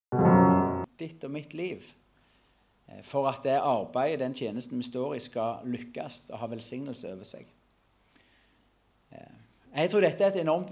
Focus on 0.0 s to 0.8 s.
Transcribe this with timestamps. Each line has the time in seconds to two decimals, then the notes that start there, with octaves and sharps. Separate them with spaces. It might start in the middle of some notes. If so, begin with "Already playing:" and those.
0.12 B2
0.19 F2
0.25 F#2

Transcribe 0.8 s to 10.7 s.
ditt og mitt liv. eh, For at det arbeidet, den tjenesten vi står i, skal lykkes og ha velsignelse over seg. Eh, Jeg tror dette er et enormt